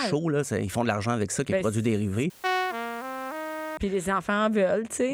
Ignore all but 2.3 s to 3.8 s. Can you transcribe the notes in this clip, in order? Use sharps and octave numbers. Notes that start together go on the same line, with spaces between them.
F#4
A#3
C4
D#4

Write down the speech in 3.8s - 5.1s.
Puis les enfants en veulent, tu sais.